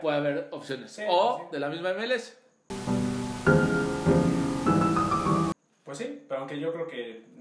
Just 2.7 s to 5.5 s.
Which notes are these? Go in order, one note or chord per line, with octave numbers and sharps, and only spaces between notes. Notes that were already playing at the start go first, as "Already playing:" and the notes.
Already playing: B2 G3
B2 G3
E2 C#3 F3 G#3 F6
E2 C#3 F3 G#3
G#2 E3 G3 E6
E6
D#6
D6
E3 G3 C#6